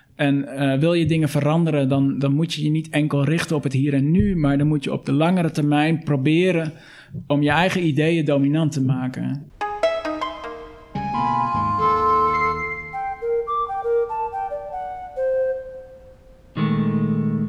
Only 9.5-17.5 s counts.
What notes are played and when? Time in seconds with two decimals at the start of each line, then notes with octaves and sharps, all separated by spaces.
9.61 G#4
9.83 E5
10.05 D#4
10.21 C6
10.44 A#3
10.95 C#2 C#3 G3 G#5
11.13 B2 D3 A#3 F4 B5
11.54 D#2 G#2 G#3
11.78 D#2 D#3 A4 C6
12.33 C7
12.93 G5
13.22 A#4
13.47 D6
13.68 G5
13.84 A#4
14.09 A5
14.32 G5
14.51 D5
14.72 F#5
15.17 C5
16.56 A#2 D#3 G#3 A3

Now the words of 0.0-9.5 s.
En uh, wil je dingen veranderen, dan, dan moet je je niet enkel richten op het hier en nu, maar dan moet je op de langere termijn proberen om je eigen ideeën dominant te maken.